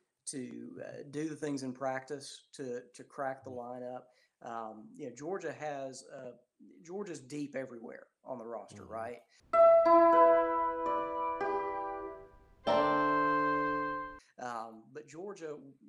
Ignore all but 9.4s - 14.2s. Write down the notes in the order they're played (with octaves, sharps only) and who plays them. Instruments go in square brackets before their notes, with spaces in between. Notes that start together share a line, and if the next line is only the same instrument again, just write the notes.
[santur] E5
E4
B4
D5
G4
[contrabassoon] D3 [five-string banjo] D4 A#4 G5 [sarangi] C5 [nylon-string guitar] D5 E5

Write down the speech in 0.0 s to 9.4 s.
to uh, do the things in practice to to crack the lineup. Um, you know, Georgia has uh, Georgia's deep everywhere on the roster, mm-hmm. right?